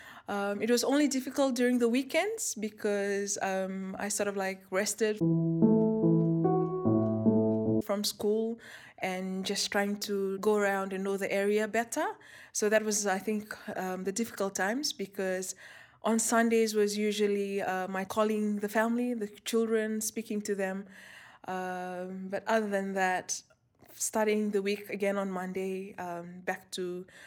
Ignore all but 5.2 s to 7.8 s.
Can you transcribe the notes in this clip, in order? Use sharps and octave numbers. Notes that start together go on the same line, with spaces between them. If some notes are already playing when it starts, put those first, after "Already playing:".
E3
A3
E3
F#4
A2
A3
A2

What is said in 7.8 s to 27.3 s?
from school and just trying to go around and know the area better. So that was, I think, um, the difficult times because on Sundays was usually uh, my calling the family, the children, speaking to them. Um, but other than that, starting the week again on Monday, um, back to